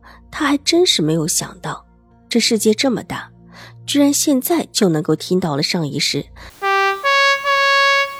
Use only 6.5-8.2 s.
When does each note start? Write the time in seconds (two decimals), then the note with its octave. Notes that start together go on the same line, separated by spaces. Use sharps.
6.63 G4
7.05 C#5
7.46 C#5